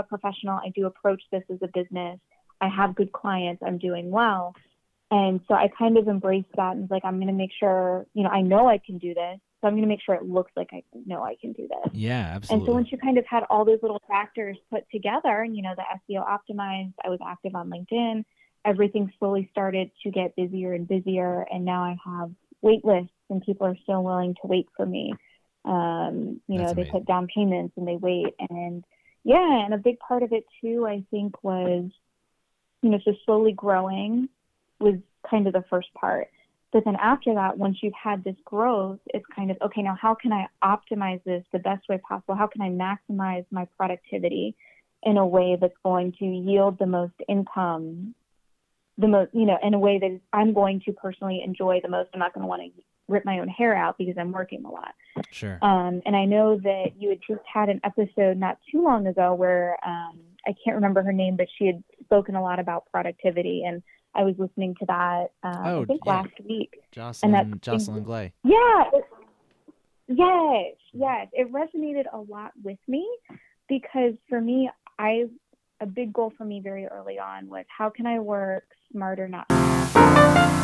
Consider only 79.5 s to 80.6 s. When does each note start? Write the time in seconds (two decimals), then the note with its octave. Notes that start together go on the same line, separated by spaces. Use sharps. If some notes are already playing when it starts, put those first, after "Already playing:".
Already playing: D2 C3 F3
79.95 G1 F2 D3 F3 A#4
80.16 D5
80.36 F5